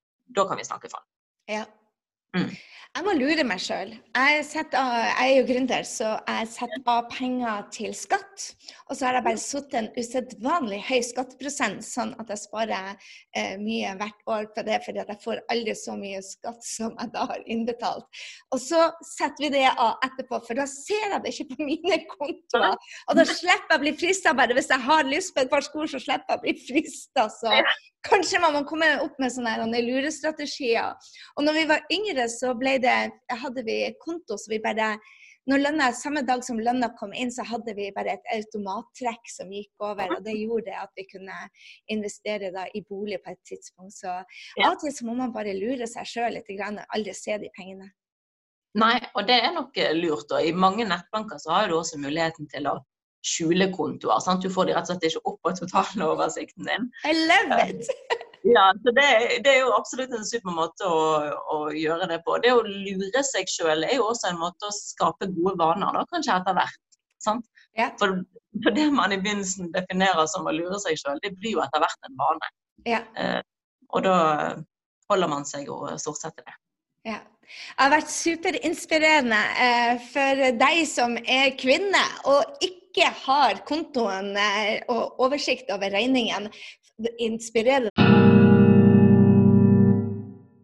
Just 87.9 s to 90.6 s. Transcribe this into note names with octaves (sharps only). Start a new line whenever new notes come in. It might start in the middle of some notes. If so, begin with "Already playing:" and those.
G#2 C3 E3 G3 G#3 A#3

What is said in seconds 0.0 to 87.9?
da kan vi snakke fond. Ja. Mm. Jeg må lure meg sjøl. Jeg, jeg, er jo gründer, så jeg setter av penger til skatt. Og så har jeg bare satt en usedvanlig høy skatteprosent, sånn at jeg sparer eh, mye hvert år på det, fordi jeg får aldri så mye skatt som jeg da har innbetalt. Og så setter vi det av etterpå, for da ser jeg det ikke på mine kontoer. Og da slipper jeg å bli frista bare hvis jeg har lyst på et par sko, så slipper jeg å bli frista. Så Kanskje man må komme opp med sånne lurestrategier. Og når vi var yngre, så ble det, hadde vi konto, så vi bare når lønna, Samme dag som lønna kom inn, så hadde vi bare et automattrekk som gikk over. og Det gjorde at vi kunne investere da, i bolig på et tidspunkt. Så ja. av og til så må man bare lure seg sjøl litt og aldri se de pengene. Nei, og det er nok lurt. og I mange nettbanker så har du også muligheten til å skjulekontoer. Sant? Du får de rett og slett ikke opp på totaloversikten din. I love it! Ja, så det, det, er jo absolutt en super måte å, å, gjøre det på. Det å lure seg sjøl er jo også en måte å skape gode vaner, da, kanskje etter hvert. Sant? Ja. For, for, det man i begynnelsen definerer som å lure seg sjøl, det blir jo etter hvert en vane. Ja. Eh, og da holder man seg jo stort sett til det. Ja. Det har vært superinspirerende eh, for deg som er kvinne, og ikke har kontoen eh, og oversikt over regningen, inspirerer